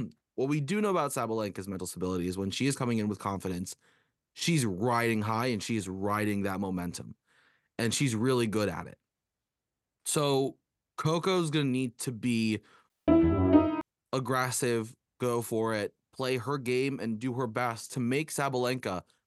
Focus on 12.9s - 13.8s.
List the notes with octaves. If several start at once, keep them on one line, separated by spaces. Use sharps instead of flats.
E2 E4
E2
G2
F#2
D#4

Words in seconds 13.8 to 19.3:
aggressive, go for it, play her game, and do her best to make Sabalenka